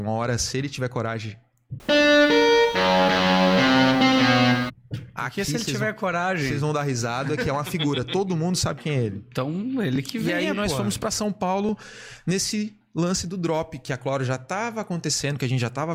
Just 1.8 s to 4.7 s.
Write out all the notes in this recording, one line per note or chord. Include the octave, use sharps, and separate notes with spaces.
D4
A#4
F#2
F#2
C3
C4
B2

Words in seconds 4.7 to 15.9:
Aqui, se ele tiver vão- coragem. Vocês vão dar risada, que é uma figura. Todo mundo sabe quem é ele. Então, ele que E vem. aí nós pô. fomos para São Paulo nesse lance do drop, que a Cloro já estava acontecendo, que a gente já estava